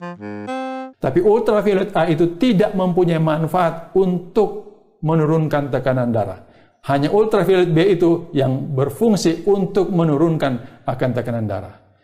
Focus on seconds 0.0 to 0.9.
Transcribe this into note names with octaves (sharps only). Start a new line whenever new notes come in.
F3
G#2
C4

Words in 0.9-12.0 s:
Tapi ultraviolet A itu tidak mempunyai manfaat untuk menurunkan tekanan darah. Hanya ultraviolet B itu yang berfungsi untuk menurunkan akan tekanan darah.